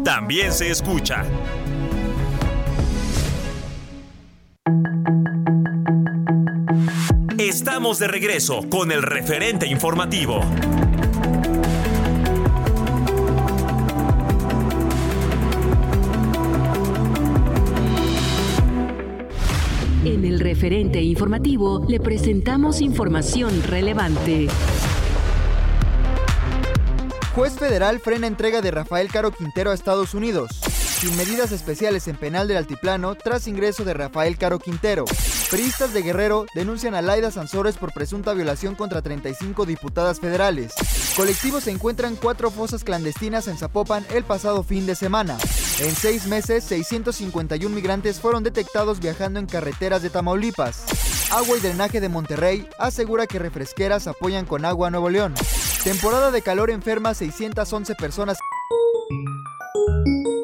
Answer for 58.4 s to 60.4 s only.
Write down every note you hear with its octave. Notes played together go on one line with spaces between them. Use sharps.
C#6
B5
A#4
A4
C#3
D#6
D6
F#5
G#4
D#2
C#4
A#4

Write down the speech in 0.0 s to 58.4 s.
también se escucha. Estamos de regreso con el referente informativo. En el referente informativo le presentamos información relevante. Juez federal frena entrega de Rafael Caro Quintero a Estados Unidos. Sin medidas especiales en penal del altiplano tras ingreso de Rafael Caro Quintero. Periodistas de Guerrero denuncian a Laida Sansores por presunta violación contra 35 diputadas federales. Colectivos encuentran cuatro fosas clandestinas en Zapopan el pasado fin de semana. En seis meses, 651 migrantes fueron detectados viajando en carreteras de Tamaulipas. Agua y Drenaje de Monterrey asegura que refresqueras apoyan con agua a Nuevo León. Temporada de calor enferma 611 personas